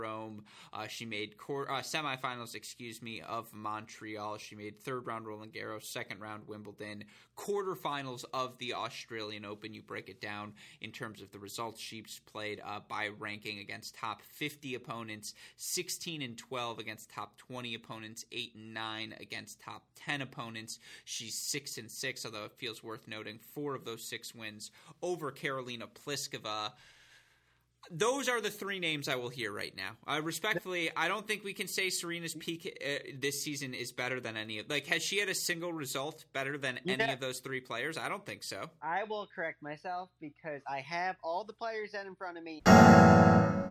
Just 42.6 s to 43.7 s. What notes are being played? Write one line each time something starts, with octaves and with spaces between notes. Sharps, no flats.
F#2 A2 E3 G3 A#3 C4